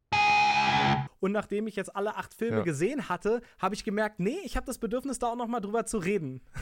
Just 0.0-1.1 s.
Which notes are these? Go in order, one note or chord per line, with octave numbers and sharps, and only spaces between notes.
C#2 G#4